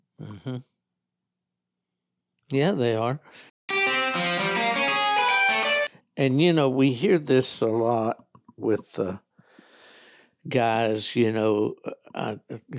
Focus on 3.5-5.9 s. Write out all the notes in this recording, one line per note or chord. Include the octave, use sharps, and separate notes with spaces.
G4
C4
F3
G3
A#3
C#4
G#4
B4
G5
A3
D5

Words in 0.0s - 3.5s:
hmm Yeah, they are.